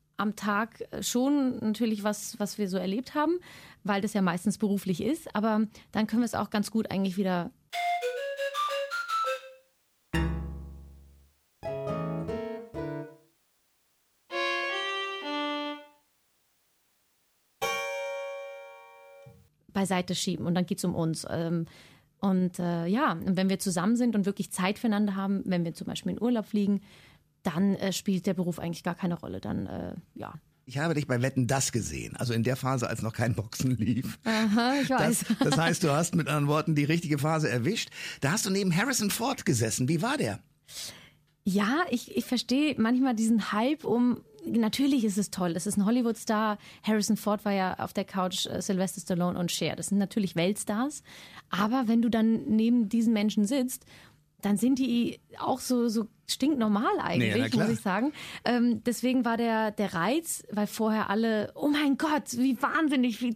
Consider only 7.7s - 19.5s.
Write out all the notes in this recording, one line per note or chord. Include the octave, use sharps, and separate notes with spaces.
F5
B4
C#5
C#5
D6
C#5
F6
E6
C5
C#2 E3 A#5 A6
C#3 E5 G#5
E2 G#2 E3 A3 C#4 D#5
A3 A#3 C4
D3 E4 A#4 B4
F4 C#5
G4
D4
A#4 C#5 G5